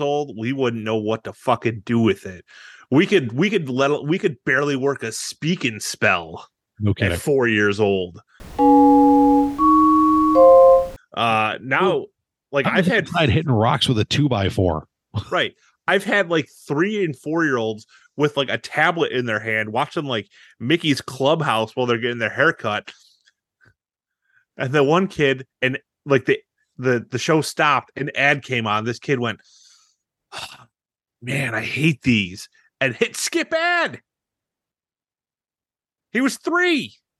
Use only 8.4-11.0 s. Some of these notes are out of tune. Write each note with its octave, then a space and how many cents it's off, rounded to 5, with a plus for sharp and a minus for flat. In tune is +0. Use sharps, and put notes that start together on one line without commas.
C#4 +40 B4 -25 G#5 +0
D#4 +0 C#6 +15
C5 +20 F5 +0 C6 +0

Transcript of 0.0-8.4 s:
old, we wouldn't know what to fucking do with it. We could we could let we could barely work a Speak & Spell No at four years old.